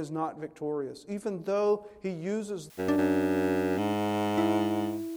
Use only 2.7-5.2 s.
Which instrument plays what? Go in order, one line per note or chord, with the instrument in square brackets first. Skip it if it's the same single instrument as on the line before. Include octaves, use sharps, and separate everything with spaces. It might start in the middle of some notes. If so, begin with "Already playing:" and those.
[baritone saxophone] F#2
[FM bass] D4
[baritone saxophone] F#2
G#2
[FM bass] E4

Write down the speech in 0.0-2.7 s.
is not victorious, even though he uses